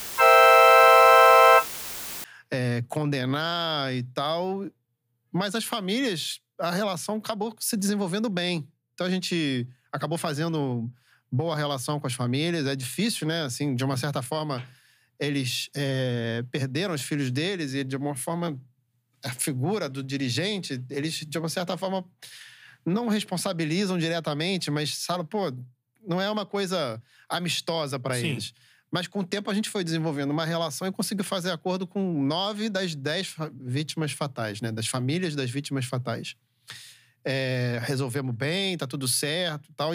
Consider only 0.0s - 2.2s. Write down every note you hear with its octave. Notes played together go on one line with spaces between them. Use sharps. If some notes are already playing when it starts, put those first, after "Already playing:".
A#4 C5 E5 G5 C6 E6